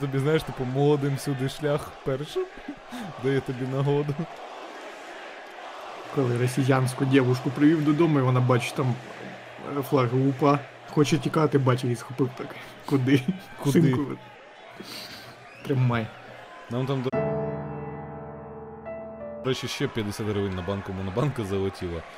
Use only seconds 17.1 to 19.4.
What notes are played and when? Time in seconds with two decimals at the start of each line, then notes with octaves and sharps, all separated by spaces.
17.13 E1 D2 D3 A3 E5
18.86 E5
19.20 D5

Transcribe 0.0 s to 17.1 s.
тобі, знаєш, типу, молодим сюди шлях першим. Дає тобі нагоду. Коли росіянську дівушку привів додому, і вона бачить там флаг УПА. Хоче тікати, батя її схопив так. Куди? Куди? Синку. Тримай. Нам там, до